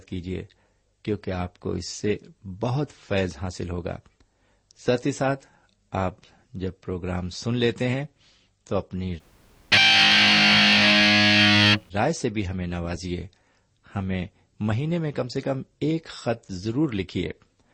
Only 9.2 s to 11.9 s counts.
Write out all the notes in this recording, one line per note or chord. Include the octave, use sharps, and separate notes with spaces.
G#2 G5